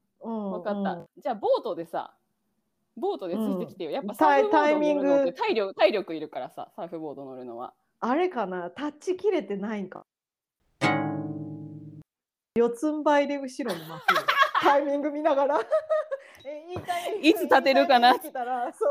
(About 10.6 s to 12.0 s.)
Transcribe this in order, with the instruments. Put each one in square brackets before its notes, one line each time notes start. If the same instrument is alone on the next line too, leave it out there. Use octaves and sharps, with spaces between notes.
[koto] A2 D3 D#3 G#3 C#4 F#5